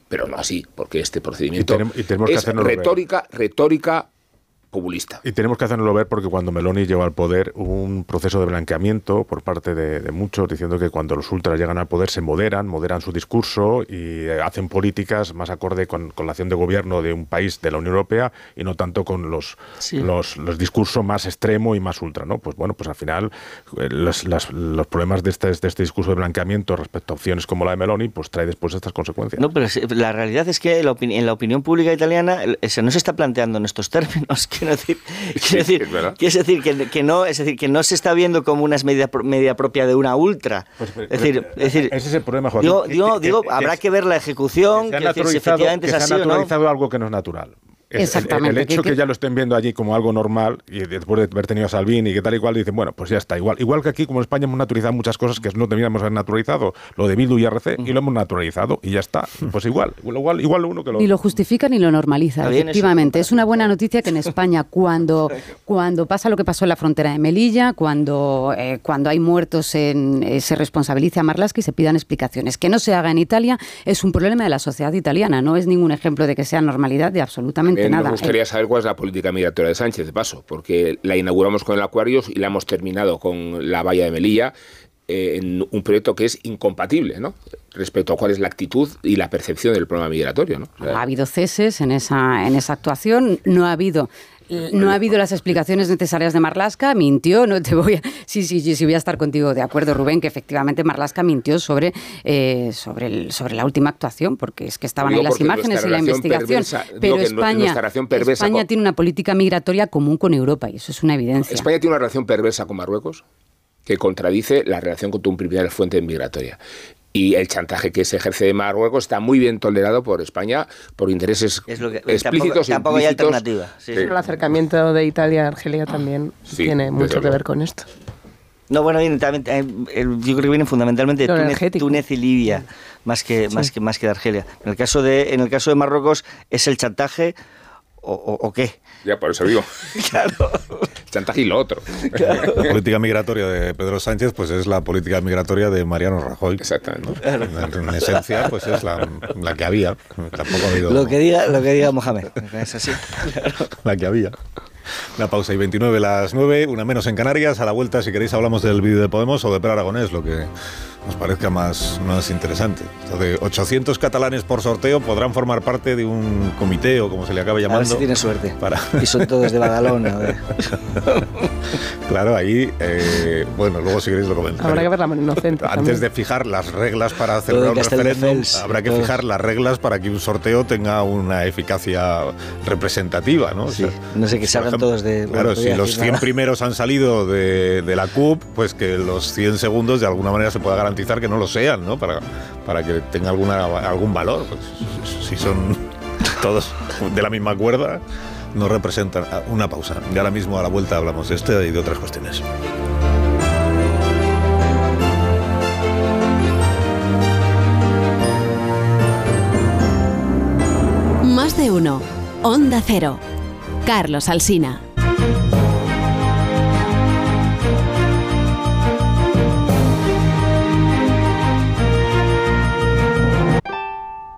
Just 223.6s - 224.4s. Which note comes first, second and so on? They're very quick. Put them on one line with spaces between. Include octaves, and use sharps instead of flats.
G5 G4 A5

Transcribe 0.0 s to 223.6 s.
pero no así, porque este procedimiento es retórica, retórica populista. Y tenemos que hacerlo ver porque cuando Meloni llegó al poder hubo un proceso de blanqueamiento por parte de, muchos diciendo que cuando los ultras llegan al poder se moderan, moderan su discurso y eh, hacen políticas más acorde con, la acción de gobierno de un país de la Unión Europea y no tanto con los, los, discursos más extremo y más ultra. ¿no? Pues bueno, pues al final eh, los, problemas de este, de este discurso de blanqueamiento respecto a opciones como la de Meloni pues trae después estas consecuencias. No, pero la realidad es que en la opinión pública italiana se no se está planteando en estos términos quiero decir, decir, que, no, es decir, que no se está viendo como una media, media propia de una ultra. Pues, es, decir, ese es el problema, Joaquín. Digo, digo, habrá que ver la ejecución, que, se efectivamente es así, naturalizado algo que no es natural. Exactamente. El, hecho que, ya lo estén viendo allí como algo normal y después de haber tenido a Salvini y que tal y cual, dicen, bueno, pues ya está. Igual igual que aquí, como en España, hemos naturalizado muchas cosas que no teníamos haber naturalizado, lo de Bildu y RC, y lo hemos naturalizado y ya está. Pues igual, igual, igual uno que lo... Ni lo justifica ni lo normaliza, efectivamente. Es una buena noticia que en España, cuando, cuando pasa lo que pasó en la frontera de Melilla, cuando, eh, cuando hay muertos, en, eh, se responsabilice a Marlaska y se pidan explicaciones. Que no se haga en Italia es un problema de la sociedad italiana, no es ningún ejemplo de que sea normalidad de absolutamente me gustaría saber cuál es la política migratoria de Sánchez, de paso, porque la inauguramos con el Aquarius y la hemos terminado con la valla de Melilla eh, en un proyecto que es incompatible, ¿no? Respecto a cuál es la actitud y la percepción del problema migratorio, ¿no? ha habido ceses en esa, en esa actuación, no ha habido no ha habido las explicaciones necesarias de Marlasca, mintió, no te voy a... Sí, sí, sí, sí voy a estar contigo de acuerdo, Rubén, que efectivamente Marlasca mintió sobre, eh, sobre, el, sobre la última actuación, porque es que estaban ahí las imágenes y la investigación. pero España, España tiene una política migratoria común con Europa y eso es una evidencia. España tiene una relación perversa con Marruecos que contradice la relación con tu primera fuente migratoria y el chantaje que se ejerce de Marruecos está muy bien tolerado por España por intereses explícitos tampoco, hay alternativa. El acercamiento de Italia a Argelia también tiene mucho que ver con esto. No, bueno, eh, yo creo que viene fundamentalmente de Túnez, y Libia, más que, más, que, más que de Argelia. En el, caso de, en el caso de Marruecos, ¿es el chantaje o, o qué? Ya, por eso digo. claro. Chantaje y lo otro. La política migratoria de Pedro Sánchez, pues es la política migratoria de Mariano Rajoy. Exactamente. En, esencia, pues es la, que había. Tampoco ha habido... Lo que diga, lo que diga Mohamed. Es así. La que había. Una pausa y 29 las 9, una menos en Canarias. A la vuelta, si queréis, hablamos del vídeo de Podemos o de Per Aragonés, lo que nos parezca más, más interesante. de 800 catalanes por sorteo podrán formar parte de un comité o como se le acabe llamando. A ver si tiene suerte. Y son todos de Badalona. claro, ahí, eh, bueno, luego si queréis lo comentamos. Habrá que ver la mano inocente. Antes de fijar las reglas para celebrar un referéndum, habrá que fijar las reglas para que un sorteo tenga una eficacia representativa, ¿no? no sé que salgan todos de... Claro, si los 100 primeros han salido de, de la CUP, pues que los 100 segundos de alguna manera se pueda garantizar que no lo sean, ¿no? Para, para que tenga alguna, algún valor. Pues, si son todos de la misma cuerda, no representan una pausa. Y ahora mismo a la vuelta hablamos de este y de otras cuestiones. Más de uno. Onda Cero. Carlos Alsina.